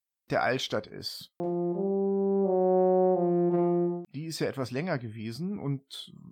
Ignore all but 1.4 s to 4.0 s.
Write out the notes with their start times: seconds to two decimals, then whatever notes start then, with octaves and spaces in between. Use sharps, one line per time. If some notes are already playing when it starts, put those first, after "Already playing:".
Already playing: F3
1.75 G3
2.45 F#3
3.15 F3
3.52 F3